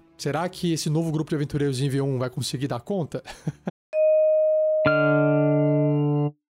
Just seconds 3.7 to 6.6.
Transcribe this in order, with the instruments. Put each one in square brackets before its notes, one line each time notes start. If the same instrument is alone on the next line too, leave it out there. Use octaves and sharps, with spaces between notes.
[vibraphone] D#5
[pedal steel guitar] D3 F6